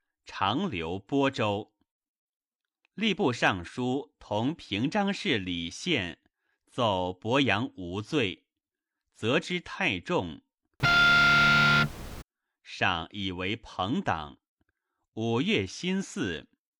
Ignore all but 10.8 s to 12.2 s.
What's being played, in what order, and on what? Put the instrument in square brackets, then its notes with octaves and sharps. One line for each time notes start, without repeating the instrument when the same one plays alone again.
[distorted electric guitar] D2 F5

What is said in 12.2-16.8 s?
上以为朋党，五月辛巳，